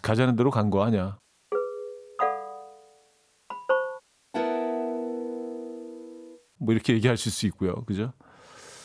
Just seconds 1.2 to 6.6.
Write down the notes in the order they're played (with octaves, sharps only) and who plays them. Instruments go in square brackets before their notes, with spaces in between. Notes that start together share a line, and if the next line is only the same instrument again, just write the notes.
[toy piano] G#4 B4
A4 D5 F5 F#5 B5 D#6
B5
C5 A5 B5 C#6
[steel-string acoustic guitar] B3 E4 A#4 E5 F#5 A5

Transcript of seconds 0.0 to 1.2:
가자는 대로 간거 아니야.